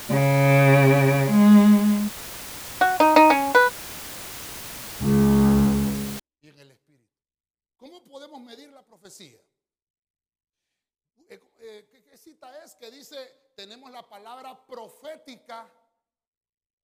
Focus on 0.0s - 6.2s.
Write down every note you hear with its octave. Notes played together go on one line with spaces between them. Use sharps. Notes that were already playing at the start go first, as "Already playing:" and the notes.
C#3
G#3
F#4
D#4
D#4
C#4
B4
C#2